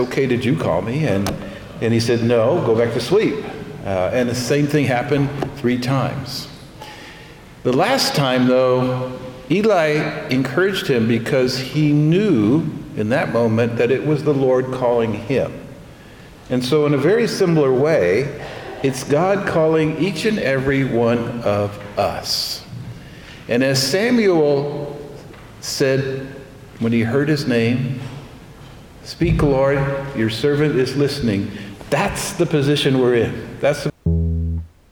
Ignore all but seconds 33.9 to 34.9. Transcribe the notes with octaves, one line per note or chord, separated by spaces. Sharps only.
E2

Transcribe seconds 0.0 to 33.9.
Okay, did you call me? And, and he said, No, go back to sleep. Uh, and the same thing happened three times. The last time, though, Eli encouraged him because he knew in that moment that it was the Lord calling him. And so, in a very similar way, it's God calling each and every one of us. And as Samuel said when he heard his name, Speak, Lord, your servant is listening. That's the position we're in. That's the